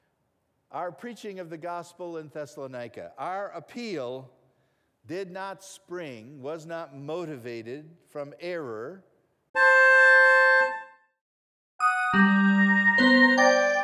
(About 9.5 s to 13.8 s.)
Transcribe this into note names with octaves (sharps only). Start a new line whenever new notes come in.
C5 A5
F#5 D#6
G3 A#5
B3 C5
D5 G5